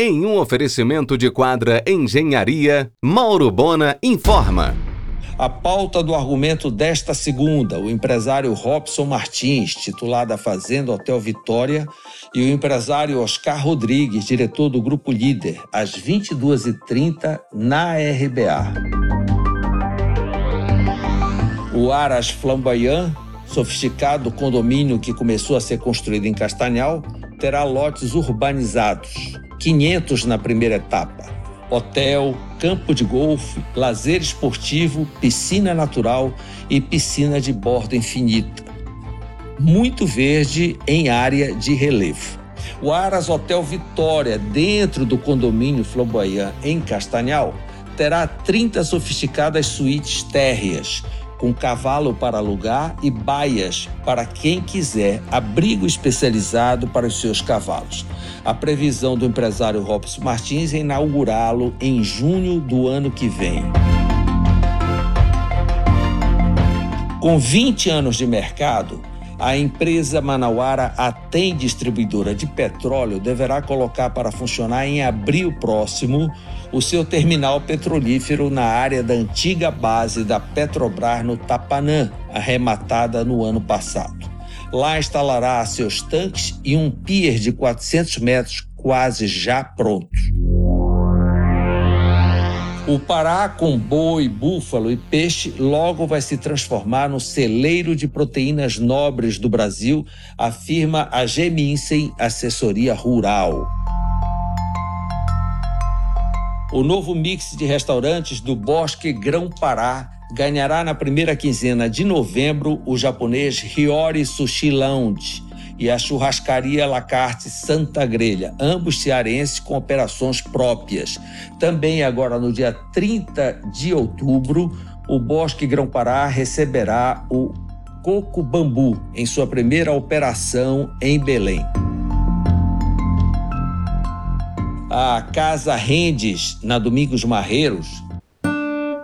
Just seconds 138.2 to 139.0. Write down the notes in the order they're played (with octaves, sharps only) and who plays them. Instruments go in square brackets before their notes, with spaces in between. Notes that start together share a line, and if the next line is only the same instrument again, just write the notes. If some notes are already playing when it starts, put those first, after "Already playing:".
[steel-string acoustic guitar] D4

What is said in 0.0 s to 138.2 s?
Em um oferecimento de quadra Engenharia, Mauro Bona informa. A pauta do argumento desta segunda, o empresário Robson Martins, titular da Fazenda Hotel Vitória, e o empresário Oscar Rodrigues, diretor do Grupo Líder, às 22h30 na RBA. O Aras Flamboyant sofisticado condomínio que começou a ser construído em Castanhal terá lotes urbanizados, 500 na primeira etapa. Hotel, campo de golfe, lazer esportivo, piscina natural e piscina de borda infinita. Muito verde em área de relevo. O Aras Hotel Vitória, dentro do condomínio Flamboyant em Castanhal, terá 30 sofisticadas suítes térreas, com cavalo para alugar e baias para quem quiser abrigo especializado para os seus cavalos. A previsão do empresário Robson Martins é inaugurá-lo em junho do ano que vem. Com 20 anos de mercado, a empresa manauara Atem Distribuidora de Petróleo deverá colocar para funcionar em abril próximo o seu terminal petrolífero na área da antiga base da Petrobras no Tapanã, arrematada no ano passado. Lá instalará seus tanques e um pier de 400 metros quase já prontos. O Pará com boi, búfalo e peixe logo vai se transformar no celeiro de proteínas nobres do Brasil, afirma a Geminsen Assessoria Rural. O novo mix de restaurantes do Bosque Grão Pará ganhará na primeira quinzena de novembro o japonês Hiyori Sushi Lounge e a churrascaria Lacarte Santa Grelha, ambos cearenses com operações próprias. Também agora no dia 30 de outubro, o Bosque Grão-Pará receberá o Coco Bambu em sua primeira operação em Belém. A Casa Rendes, na Domingos Marreiros,